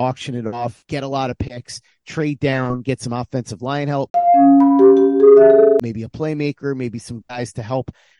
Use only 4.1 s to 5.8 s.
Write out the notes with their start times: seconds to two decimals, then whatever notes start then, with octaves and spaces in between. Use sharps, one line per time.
4.14 F5
4.34 C#4
4.60 B5
4.79 G4
4.97 G4
5.20 G#4
5.37 E5
5.50 A4